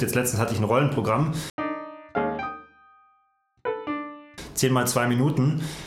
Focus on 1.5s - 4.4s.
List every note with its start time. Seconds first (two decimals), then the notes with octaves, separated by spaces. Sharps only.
1.58 D4 D#4
2.15 D#2 G#3 C#4 F5
2.39 G5 D#6
3.65 A4 B4
3.87 D4